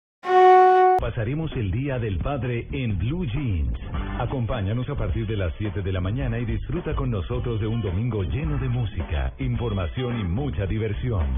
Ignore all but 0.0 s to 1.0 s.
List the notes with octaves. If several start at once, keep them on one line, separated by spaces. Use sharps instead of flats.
F#4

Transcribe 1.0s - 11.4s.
pasaremos el Día del Padre en Blue Jeans. Acompáñanos a partir de las 7 de la mañana y disfruta con nosotros de un domingo lleno de música, información y mucha diversión.